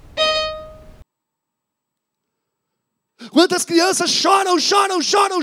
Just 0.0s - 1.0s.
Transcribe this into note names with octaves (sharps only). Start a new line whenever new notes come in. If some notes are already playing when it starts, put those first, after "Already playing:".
D#5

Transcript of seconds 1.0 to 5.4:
Quantas crianças choram, choram, choram,